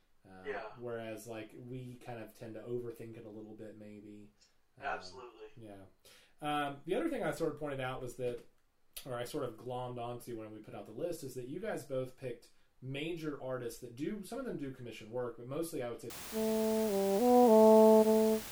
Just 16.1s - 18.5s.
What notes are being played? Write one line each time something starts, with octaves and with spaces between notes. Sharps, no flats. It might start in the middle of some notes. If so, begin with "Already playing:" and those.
A3
G3
B3
A3
A3